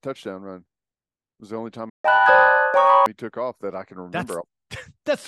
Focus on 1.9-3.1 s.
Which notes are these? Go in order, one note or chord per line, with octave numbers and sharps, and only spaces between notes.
D#5 G5 A5 B5 F#6
C5 D5 A5 D#6 F#6 G#6
C#5 G5 A#5 C#6 D#6
B5 C#6